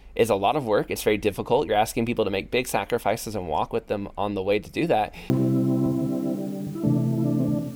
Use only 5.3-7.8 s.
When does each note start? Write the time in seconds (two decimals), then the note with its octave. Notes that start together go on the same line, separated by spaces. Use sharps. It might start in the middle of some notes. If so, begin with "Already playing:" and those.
Already playing: C3 G3 C4 E4
6.01 D3 G3
6.75 E4
6.83 C3 E3 A3 D4
7.18 E4
7.24 D4
7.39 C4
7.44 D4